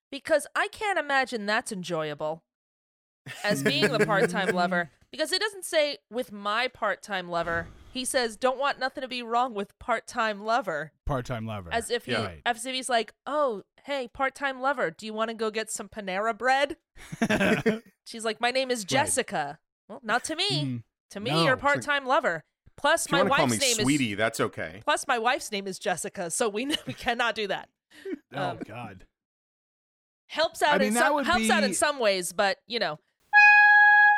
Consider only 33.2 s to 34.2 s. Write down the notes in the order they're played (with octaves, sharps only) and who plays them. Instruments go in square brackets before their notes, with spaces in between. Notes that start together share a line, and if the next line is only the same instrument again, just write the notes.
[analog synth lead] G#5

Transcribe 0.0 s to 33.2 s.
Because i can't imagine that's enjoyable as being the part-time lover. Because it doesn't say with my part-time lover. He says don't want nothing to be wrong with part-time lover. Part-time lover. as if he Yeah. Right. as if he's like oh hey part-time lover do you want to go get some panera bread? She's like my name is jessica. Well not to me. Mm, to me No. you're part-time lover plus If you my want to call wife's me name is sweetie, that's okay. Plus, my wife's name is Jessica, so we we cannot do that. oh Um, God. Helps out I mean, in some would helps out in some ways, but you know,